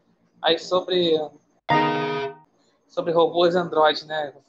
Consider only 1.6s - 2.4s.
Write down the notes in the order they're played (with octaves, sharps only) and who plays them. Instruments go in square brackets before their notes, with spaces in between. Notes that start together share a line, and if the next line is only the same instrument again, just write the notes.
[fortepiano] D#3 B3 D#4 [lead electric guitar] G#4 F5 [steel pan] A#5